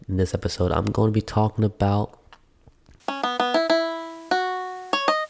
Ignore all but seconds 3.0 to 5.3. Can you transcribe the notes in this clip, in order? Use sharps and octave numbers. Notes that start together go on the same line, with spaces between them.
C#4
B3
B3
E4
E4
F#4
C#5
D#5